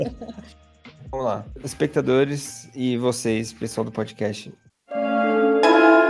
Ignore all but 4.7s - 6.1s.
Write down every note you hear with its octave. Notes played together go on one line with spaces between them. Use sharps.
A3 C#4 D5 F5
D4 A4
E4 F4 G#5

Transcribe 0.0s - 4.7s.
Vamos lá. Espectadores e vocês, pessoal do podcast,